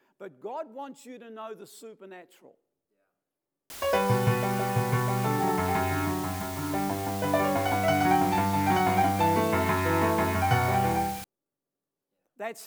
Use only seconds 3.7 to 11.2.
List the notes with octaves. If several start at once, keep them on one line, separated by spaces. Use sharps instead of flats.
C#5
G3 B4
B2
B2
G3
G3
B2
B2
G3
D3 A4
G4
F#3
A4
F#2
G4
F#2
D3
F#3
F#2
F#2
D3
G3
G2
G2
D3 B4
D5
G3
C#5
G2
F#5
G2
E5
D3 F#5
F#3 F#5
G5
G2
A5
G2
D3 A5
F#3 G5
F#5
G2
G5
G2
E3 A5
A3
F#2
F#2
E3
A3
F#2
F#2
G5
B2 F#5
G3
G5
E2
G5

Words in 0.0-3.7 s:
But God wants you to know the supernatural.